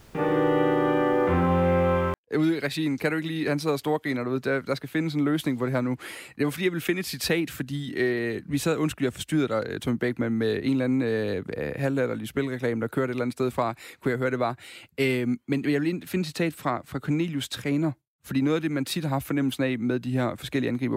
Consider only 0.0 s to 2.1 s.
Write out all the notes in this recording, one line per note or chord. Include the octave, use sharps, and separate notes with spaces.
B2 D#3 B3 D4 G4
F2 F3 C4 G4 C5